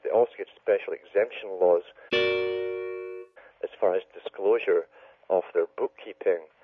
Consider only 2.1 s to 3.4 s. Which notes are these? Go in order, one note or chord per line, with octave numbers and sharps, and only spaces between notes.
F#4 A#4 D5